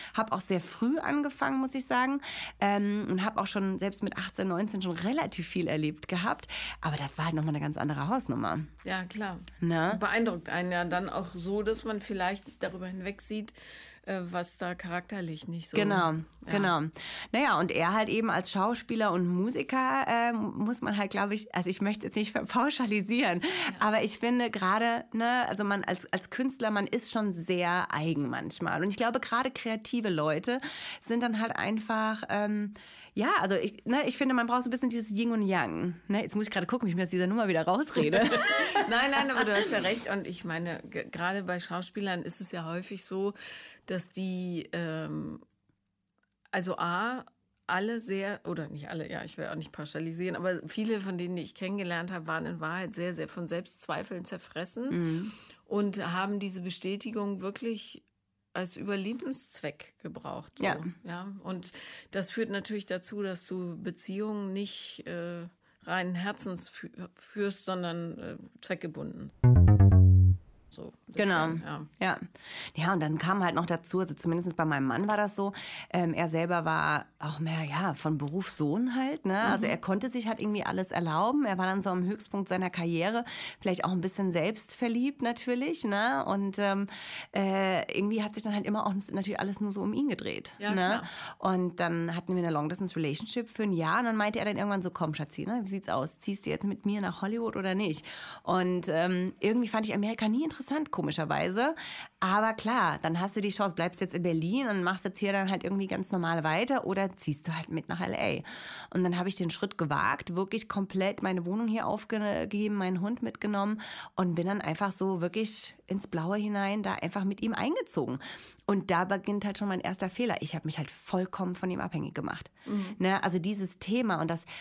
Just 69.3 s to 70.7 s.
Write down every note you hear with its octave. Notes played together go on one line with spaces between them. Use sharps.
B2
F2
G#2
G2
F#2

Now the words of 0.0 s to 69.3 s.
habe auch sehr früh angefangen, muss ich sagen. Ähm, und habe auch schon selbst mit 18, 19 schon relativ viel erlebt gehabt. Aber das war halt nochmal eine ganz andere Hausnummer. Ja, klar. Ne? Beeindruckt einen ja dann auch so, dass man vielleicht darüber hinweg sieht, äh, was da charakterlich nicht so. Genau, Ja. genau. Naja, und er halt eben als Schauspieler und Musiker äh, muss man halt, glaube ich, also ich möchte jetzt nicht pauschalisieren, aber ich finde gerade, ne, also man als, als Künstler, man ist schon sehr eigen manchmal. Und ich glaube, gerade kreative Leute sind dann halt einfach, ähm, ja, also ich, ne, ich finde, man braucht so ein bisschen dieses Yin und Yang. Ne? Jetzt muss ich gerade gucken, wie ich mir aus dieser Nummer wieder rausrede. Nein, nein, aber du hast ja recht. Und ich meine, ge- gerade bei Schauspielern ist es ja häufig so, dass die, ähm, also A, alle sehr, oder nicht alle, ja, ich will auch nicht pauschalisieren, aber viele von denen, die ich kennengelernt habe, waren in Wahrheit sehr, sehr von Selbstzweifeln zerfressen und haben diese Bestätigung wirklich als Überlebenszweck gebraucht. So, Ja. ja. Und das führt natürlich dazu, dass du Beziehungen nicht äh, reinen Herzens fü- führst, sondern äh, zweckgebunden.